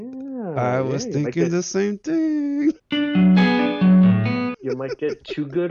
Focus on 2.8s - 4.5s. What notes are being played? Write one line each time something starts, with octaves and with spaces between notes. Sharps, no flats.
D4
F#3
B3 G#4 G#5
D4
F#3
A2
B3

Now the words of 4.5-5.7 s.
You might get two good